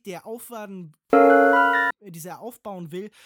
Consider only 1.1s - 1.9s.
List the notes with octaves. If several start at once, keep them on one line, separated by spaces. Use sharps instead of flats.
C#4 A4 A#4 C#5 F5 E6
F#6
B5 F6
A6 A#6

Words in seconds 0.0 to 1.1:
der aufwarten